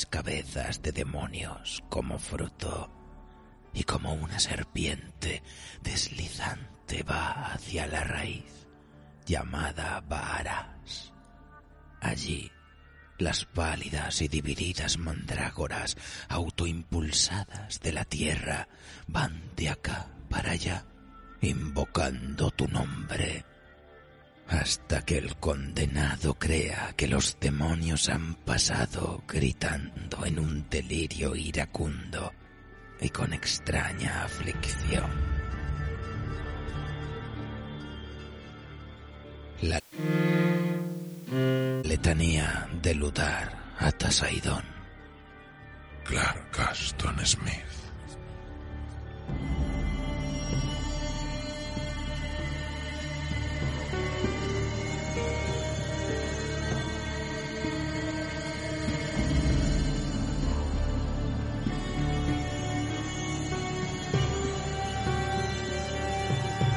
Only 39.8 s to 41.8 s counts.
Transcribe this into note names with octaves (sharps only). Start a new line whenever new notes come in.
D#3 F3
C3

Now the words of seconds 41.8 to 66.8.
letanía de Ludar a Tasaidón Clark Aston Smith.